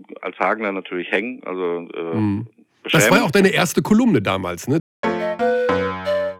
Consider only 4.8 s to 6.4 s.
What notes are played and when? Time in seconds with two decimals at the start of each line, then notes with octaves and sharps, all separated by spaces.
5.03 F3 A3 C#5
5.20 D#5
5.39 A#3 B4
5.69 F#2
6.06 D5